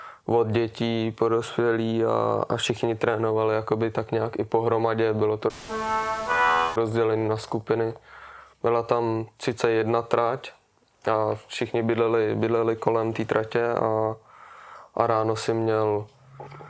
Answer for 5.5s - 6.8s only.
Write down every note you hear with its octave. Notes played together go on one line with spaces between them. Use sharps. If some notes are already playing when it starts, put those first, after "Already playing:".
A3
E2 B4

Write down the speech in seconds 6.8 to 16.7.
rozdělené na skupiny. Byla tam sice jedna trať a všichni bydleli, bydleli kolem té tratě a, a ráno si měl